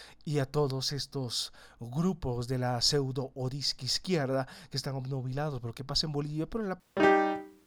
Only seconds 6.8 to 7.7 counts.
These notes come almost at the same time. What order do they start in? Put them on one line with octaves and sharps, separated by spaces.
G3 D#4 G4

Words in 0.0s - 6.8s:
y a todos estos grupos de la pseudo odisca izquierda que están obnubilados por lo que pasa en Bolivia, pero en la